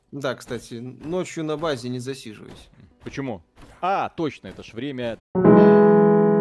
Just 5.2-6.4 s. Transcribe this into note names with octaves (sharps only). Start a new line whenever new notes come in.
F#3
E3 G#3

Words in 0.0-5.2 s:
Да, кстати, ночью на базе не засиживайся. Почему? А, точно, это ж время